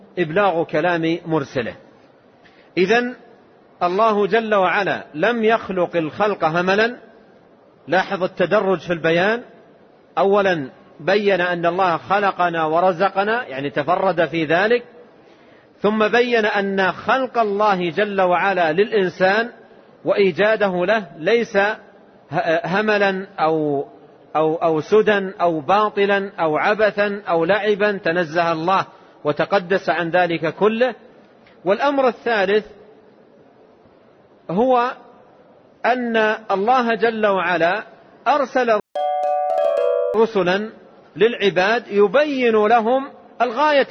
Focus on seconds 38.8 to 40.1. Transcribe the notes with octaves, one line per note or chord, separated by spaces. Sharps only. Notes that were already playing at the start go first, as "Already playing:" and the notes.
D5 F#5
D5 F#5
E5
D5
C#5 E5
B4 D5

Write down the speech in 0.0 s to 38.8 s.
إبلاغ كلام مرسله. اذا الله جل وعلا لم يخلق الخلق هملا. لاحظ التدرج في البيان. اولا بين أن الله خلقنا ورزقنا يعني تفرد في ذلك. ثم بين أن خلق الله جل وعلا للإنسان وإيجاده له ليس هملا أو أو أو سدى أو باطلا أو عبثا أو لعبا تنزه الله وتقدس عن ذلك كله. والأمر الثالث هو أن الله جل وعلا أرسل